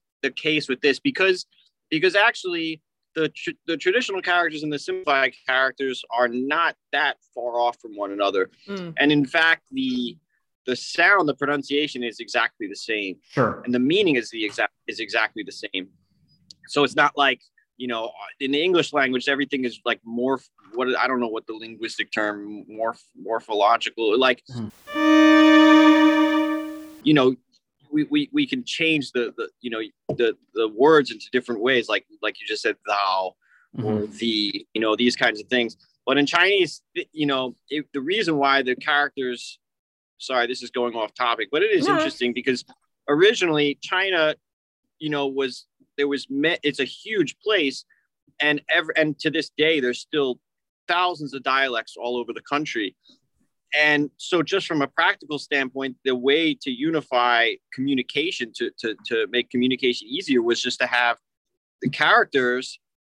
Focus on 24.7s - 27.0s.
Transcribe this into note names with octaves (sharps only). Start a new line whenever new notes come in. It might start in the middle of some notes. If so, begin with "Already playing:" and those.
D#4 D5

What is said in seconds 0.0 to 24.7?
the case with this because because actually the tr- the traditional characters and the simplified characters are not that far off from one another, mm. and in fact the the sound, the pronunciation is exactly the same. Sure. And the meaning is the exact is exactly the same. So it's not like you know in the English language everything is like more what I don't know what the linguistic term morph morphological like mm-hmm.